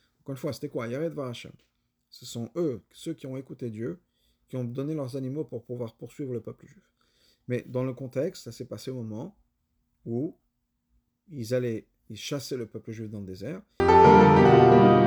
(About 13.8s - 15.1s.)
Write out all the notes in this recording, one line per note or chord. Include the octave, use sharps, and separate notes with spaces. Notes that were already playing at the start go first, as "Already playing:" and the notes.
Already playing: F2 G4
A4
D3 G3 A#3 A#4
A4
B2 G4
F#4
F4
G3 A#3
D#4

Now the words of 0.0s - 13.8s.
Encore une fois, c'était quoi Yared Hashem? Ce sont eux, ceux qui ont écouté Dieu, qui ont donné leurs animaux pour pouvoir poursuivre le peuple juif. Mais dans le contexte, ça s'est passé au moment où ils allaient, ils chassaient le peuple juif dans le désert,